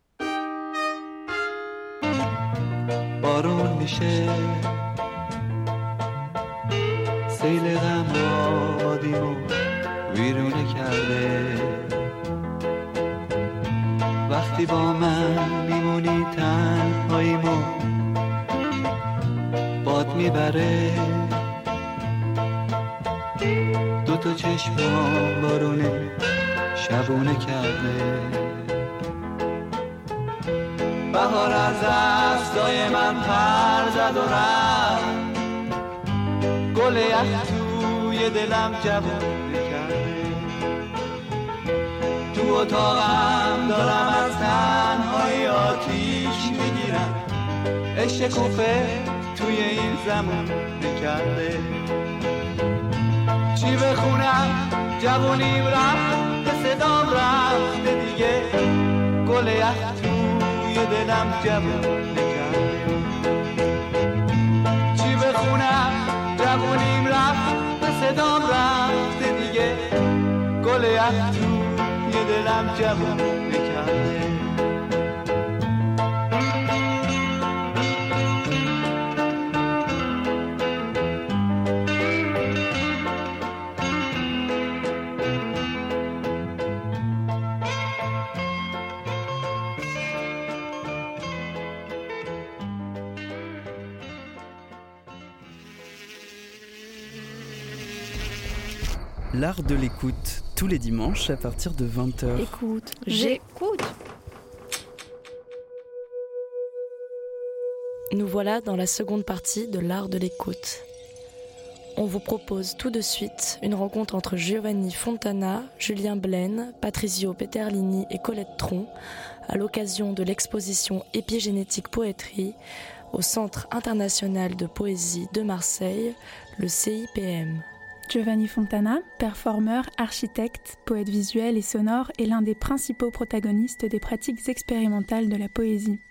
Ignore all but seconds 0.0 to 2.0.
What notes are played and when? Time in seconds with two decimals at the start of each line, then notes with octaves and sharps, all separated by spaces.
0.20 D#4 G4 G5
0.73 D#5
1.28 F4 G#4 F5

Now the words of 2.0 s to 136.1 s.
بارون میشه. سیل غم آبادیمو ویرونه کرده. وقتی با من میمونی تنهاییمو باد می‌بره. تا چشمام بارونه شبونه کرده. بهار از دستای من پر زد و رفت. گل یخ توی دلم جوونه کرده تو اتاقم دارم از تنهای آتیش می‌گیرم. عشق کوفه توی این زمان کرده چی بخونم جوونیم رفت به صدام رفته دیگه. گل یخ توی دلم جوونه کرده چی بخونم جوونیم رفت به صدام رفته دیگه. گل یخ توی دلم جوونه کرده L'art de l'écoute, tous les dimanches à partir de 20h. Écoute, J'écoute. Nous voilà dans la seconde partie de l'art de l'écoute. On vous propose tout de suite une rencontre entre Giovanni Fontana, Julien Blaine, Patrizio Peterlini et Colette Tron à l'occasion de l'exposition Épigénétique Poétrie au Centre international de poésie de Marseille, le CIPM. Giovanni Fontana, performeur, architecte, poète visuel et sonore, est l'un des principaux protagonistes des pratiques expérimentales de la poésie.